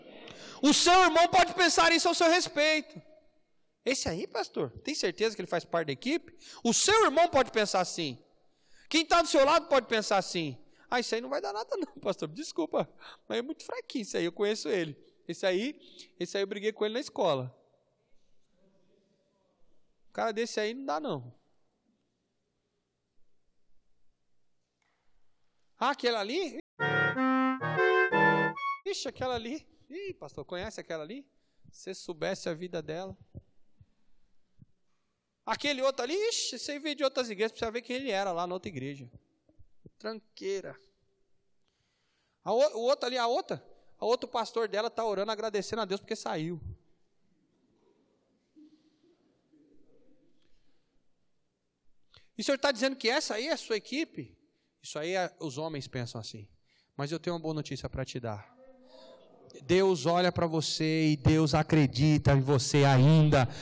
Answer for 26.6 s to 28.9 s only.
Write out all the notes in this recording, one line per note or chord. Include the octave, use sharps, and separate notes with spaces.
D2 A2 D3 F3 G3 A#4
C4
A#2 D#3 D#4 C#5
F#4 A4 C5
C#2 D#3 G3 E4 F4 A5
C#6